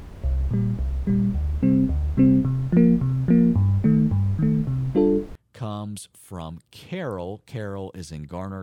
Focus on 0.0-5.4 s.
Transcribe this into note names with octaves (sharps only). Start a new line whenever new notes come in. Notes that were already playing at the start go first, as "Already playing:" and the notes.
C2
A#2 G3
C2
A#2 G3
D2
C3 G3 C4
D2
C3 G3 C4
C3
F3 A#3
C3
F3 A#3
G2
D#3 A3
G2
D#3 A3
C3
G3 D4 F4 A4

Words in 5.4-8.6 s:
comes from Carol. Carol is in Garner.